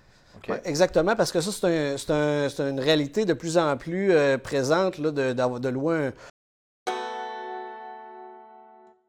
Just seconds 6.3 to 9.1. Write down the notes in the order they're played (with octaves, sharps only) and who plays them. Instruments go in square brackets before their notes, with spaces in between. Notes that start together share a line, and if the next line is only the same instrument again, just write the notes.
[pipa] A3 B3 [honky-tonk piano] F#4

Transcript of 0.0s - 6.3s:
Ouais, exactement, parce que ça, c'est un, c'est un- c'est une réalité de plus en plus euh, présente là, de, de louer